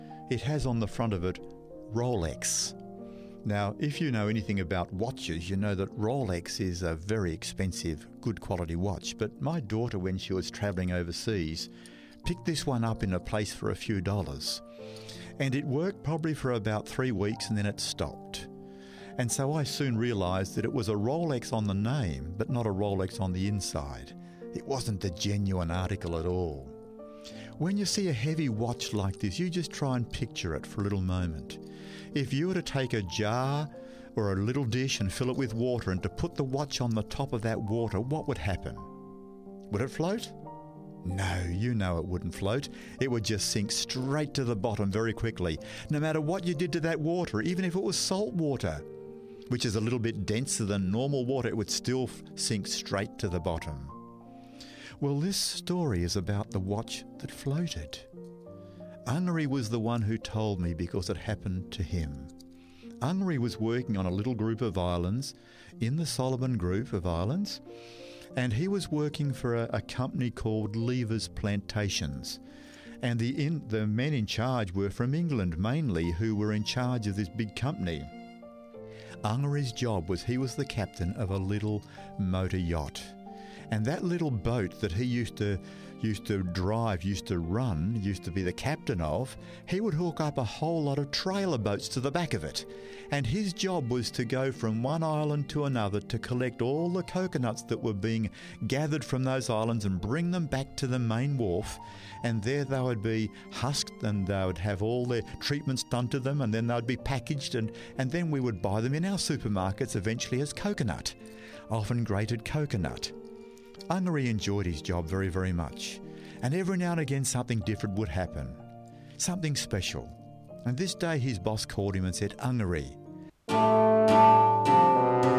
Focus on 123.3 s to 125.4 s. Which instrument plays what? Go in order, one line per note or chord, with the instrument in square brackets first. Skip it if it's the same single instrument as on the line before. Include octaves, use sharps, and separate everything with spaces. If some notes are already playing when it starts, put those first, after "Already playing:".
[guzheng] A2 G3 D4 F4 [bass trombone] A3
[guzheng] A2 G3 D4 F4
[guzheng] C3 G3 D4 [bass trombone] F3
[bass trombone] B2
[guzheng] C3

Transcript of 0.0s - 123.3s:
It has on the front of it Rolex. Now, if you know anything about watches, you know that Rolex is a very expensive, good quality watch. But my daughter, when she was travelling overseas, picked this one up in a place for a few dollars. And it worked probably for about three weeks and then it stopped. And so I soon realised that it was a Rolex on the name, but not a Rolex on the inside. It wasn't the genuine article at all. When you see a heavy watch like this, you just try and picture it for a little moment. If you were to take a jar or a little dish and fill it with water and to put the watch on the top of that water, what would happen? Would it float? No, you know it wouldn't float. It would just sink straight to the bottom very quickly, no matter what you did to that water, even if it was salt water. which is a little bit denser than normal water, it would still sink straight to the bottom. Well, this story is about the watch that floated. Ungary was the one who told me because it happened to him. Ungary was working on a little group of islands in the Solomon Group of Islands, and he was working for a, a company called Lever's Plantations. And the, in, the men in charge were from England mainly, who were in charge of this big company. Ungary's job was he was the captain of a little motor yacht. And that little boat that he used to used to drive, used to run, used to be the captain of, he would hook up a whole lot of trailer boats to the back of it. And his job was to go from one island to another to collect all the coconuts that were being gathered from those islands and bring them back to the main wharf. And there they would be husked and they would have all their treatments done to them and then they'd be packaged and, and then we would buy them in our supermarkets eventually as coconut, often grated coconut. Ungary enjoyed his job very, very much, and every now and again something different would happen, something special. And this day his boss called him and said, Ungary,